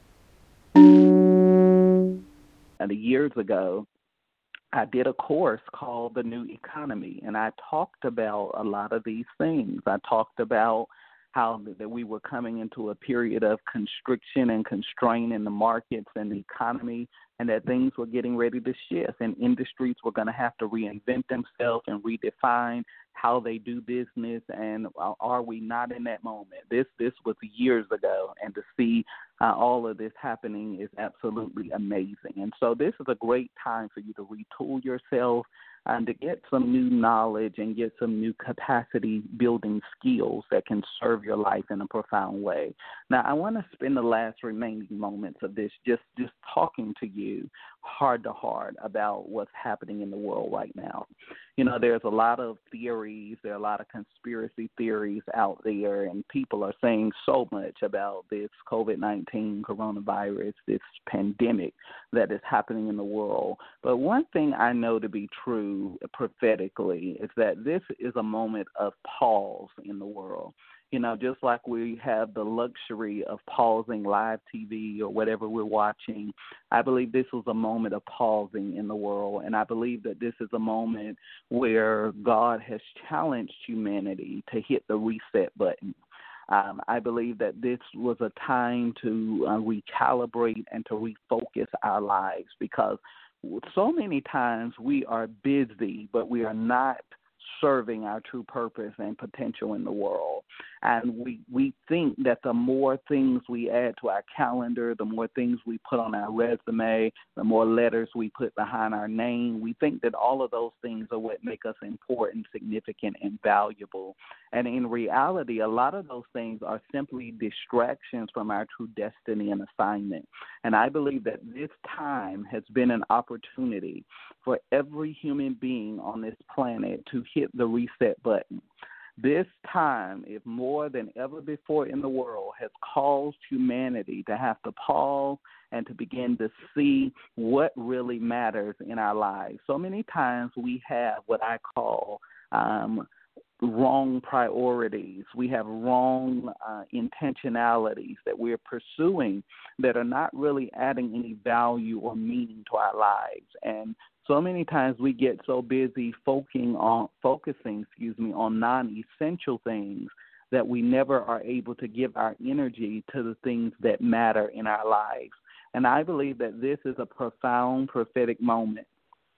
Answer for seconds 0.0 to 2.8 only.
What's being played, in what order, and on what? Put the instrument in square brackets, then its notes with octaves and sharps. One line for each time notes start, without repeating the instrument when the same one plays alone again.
[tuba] F#3 [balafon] D4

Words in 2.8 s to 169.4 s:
Uh, years ago, I did a course called The New Economy, and I talked about a lot of these things. I talked about how that we were coming into a period of constriction and constraint in the markets and the economy and that things were getting ready to shift and industries were going to have to reinvent themselves and redefine how they do business and are we not in that moment? This this was years ago and to see uh, all of this happening is absolutely amazing. And so this is a great time for you to retool yourself and to get some new knowledge and get some new capacity building skills that can serve your life in a profound way. Now, I want to spend the last remaining moments of this just just talking to you heart to heart about what's happening in the world right now. You know, there's a lot of theories, there are a lot of conspiracy theories out there, and people are saying so much about this COVID 19 coronavirus, this pandemic that is happening in the world. But one thing I know to be true prophetically is that this is a moment of pause in the world you know, just like we have the luxury of pausing live TV or whatever we're watching, I believe this was a moment of pausing in the world. And I believe that this is a moment where God has challenged humanity to hit the reset button. Um, I believe that this was a time to uh, recalibrate and to refocus our lives because so many times we are busy, but we are not serving our true purpose and potential in the world. And we, we think that the more things we add to our calendar, the more things we put on our resume, the more letters we put behind our name, we think that all of those things are what make us important, significant, and valuable. And in reality, a lot of those things are simply distractions from our true destiny and assignment. And I believe that this time has been an opportunity for every human being on this planet to hit the reset button. This time, if more than ever before in the world, has caused humanity to have to pause and to begin to see what really matters in our lives. So many times we have what I call um, wrong priorities. We have wrong uh, intentionalities that we're pursuing that are not really adding any value or meaning to our lives. And so many times we get so busy focusing on focusing, excuse me, on non-essential things that we never are able to give our energy to the things that matter in our lives. And I believe that this is a profound prophetic moment